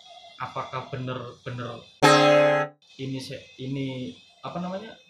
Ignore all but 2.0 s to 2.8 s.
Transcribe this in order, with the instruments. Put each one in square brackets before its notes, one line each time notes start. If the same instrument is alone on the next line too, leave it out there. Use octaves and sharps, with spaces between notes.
[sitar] D3 C4 G#4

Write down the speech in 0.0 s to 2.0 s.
apakah bener-bener